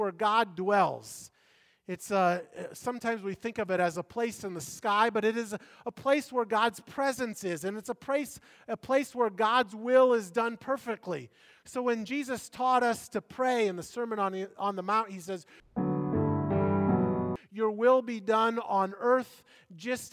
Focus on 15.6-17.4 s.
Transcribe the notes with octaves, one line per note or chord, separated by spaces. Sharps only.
D3 F#3 B3
G2 D3 A3 E4
G2 E3 G3
B2 F#3 B3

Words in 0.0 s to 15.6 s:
where God dwells. It's uh, sometimes we think of it as a place in the sky, but it is a, place where God's presence is, and it's a place, a place where God's will is done perfectly. So when Jesus taught us to pray in the Sermon on the, on the Mount, he says,